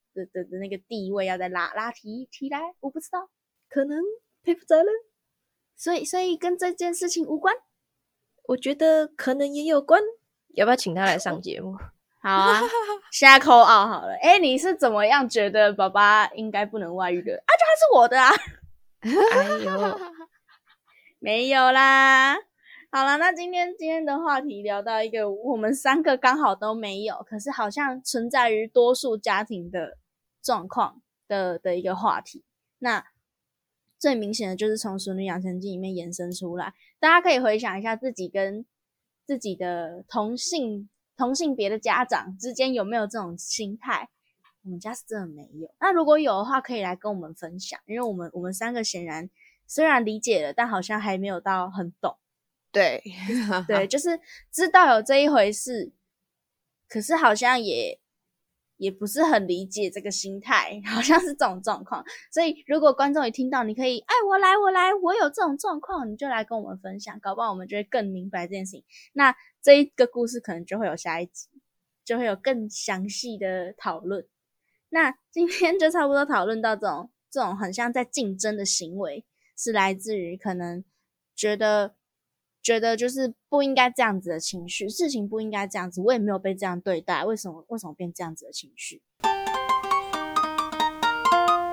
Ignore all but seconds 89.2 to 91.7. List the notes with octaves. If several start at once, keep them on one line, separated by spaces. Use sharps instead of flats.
G4 A5
A5
C5
C6
G4
C#6
D#4 D6
D#6
D#4
D6
D#4
A#5
A#4 A#5
C6
F4
D#6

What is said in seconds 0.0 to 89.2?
的的的那个地位要再拉拉提提来？我不知道，可能佩服责任，所以所以跟这件事情无关。我觉得可能也有关，要不要请他来上节目？好啊，现在扣二好了。哎，你是怎么样觉得爸爸应该不能外遇的？啊，就他是我的啊。哎呦，没有啦。好了，那今天今天的话题聊到一个我们三个刚好都没有，可是好像存在于多数家庭的状况的的一个话题。那最明显的就是从《熟女养成记》里面延伸出来，大家可以回想一下自己跟自己的同性同性别的家长之间有没有这种心态。我们家是真的没有。那如果有的话，可以来跟我们分享，因为我们我们三个显然虽然理解了，但好像还没有到很懂。对对，就是知道有这一回事，可是好像也也不是很理解这个心态，好像是这种状况。所以如果观众也听到，你可以哎，我来，我来，我有这种状况，你就来跟我们分享，搞不好我们就会更明白这件事情。那这一个故事可能就会有下一集，就会有更详细的讨论。那今天就差不多讨论到这种这种很像在竞争的行为，是来自于可能觉得觉得就是不应该这样子的情绪，事情不应该这样子，我也没有被这样对待，为什么为什么变这样子的情绪？